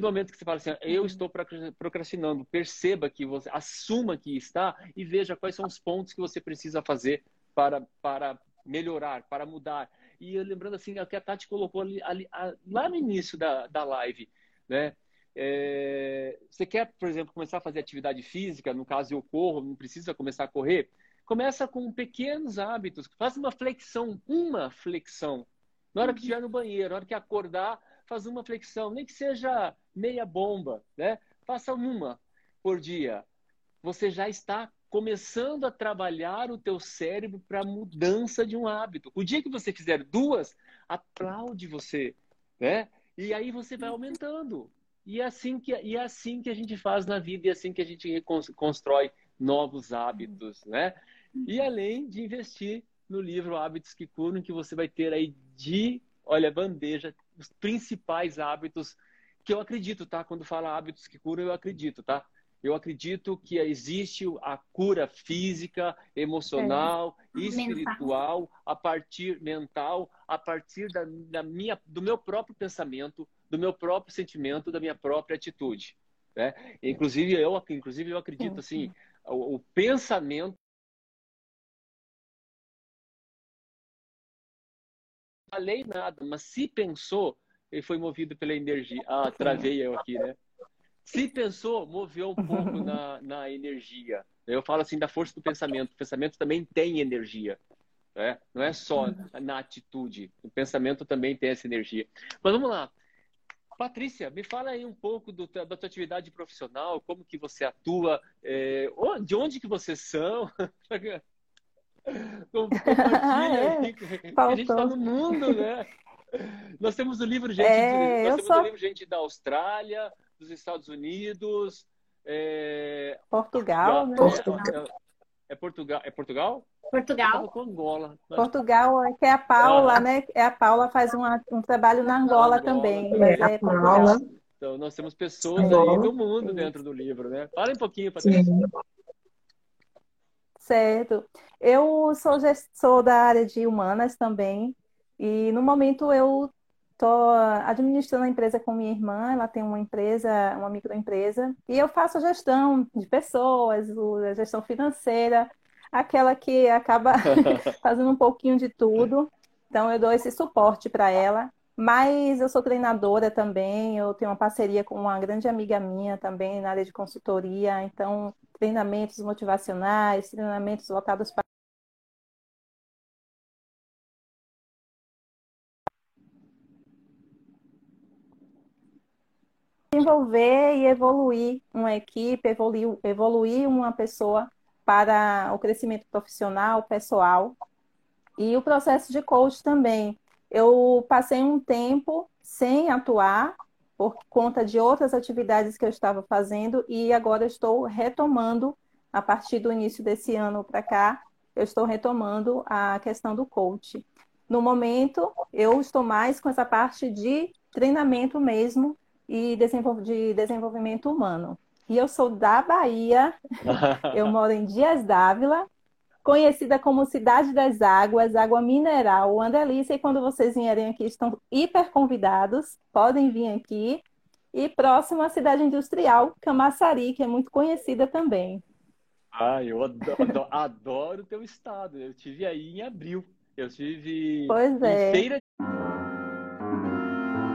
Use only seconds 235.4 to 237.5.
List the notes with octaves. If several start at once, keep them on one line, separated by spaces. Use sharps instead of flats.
G2 C3 F3 G#3 C4 F4
F#2
F2
F#2
G#2
G2
F#2 F#3 A3 C4 F4
A2